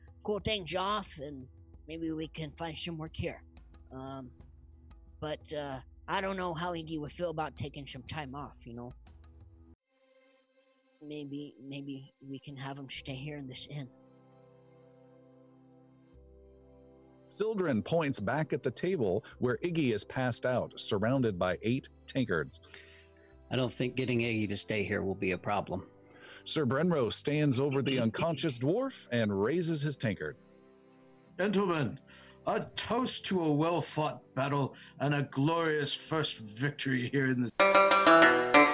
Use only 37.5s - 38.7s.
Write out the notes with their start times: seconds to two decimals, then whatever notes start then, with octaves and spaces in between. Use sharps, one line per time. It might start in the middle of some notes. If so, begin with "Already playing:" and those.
37.60 G3
37.75 G3
37.91 G3
38.07 E3
38.22 B2
38.54 D3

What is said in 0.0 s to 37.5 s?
cool things off, and maybe we can find some work here. Um, but uh, I don't know how Iggy would feel about taking some time off. You know, maybe maybe we can have him stay here in this inn. Sildren points back at the table where Iggy is passed out, surrounded by eight tankards. I don't think getting Iggy to stay here will be a problem. Sir Brenro stands over the unconscious dwarf and raises his tankard. Gentlemen, a toast to a well fought battle and a glorious first victory here in the